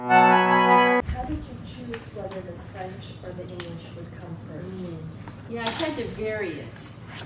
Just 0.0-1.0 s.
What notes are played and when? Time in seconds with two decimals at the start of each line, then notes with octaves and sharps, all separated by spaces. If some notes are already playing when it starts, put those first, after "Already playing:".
Already playing: B2
0.10 F#3 F#5 A5
0.30 G#5 B5
0.37 B2
0.50 G#5 B5
0.63 B3
0.69 G#5 B5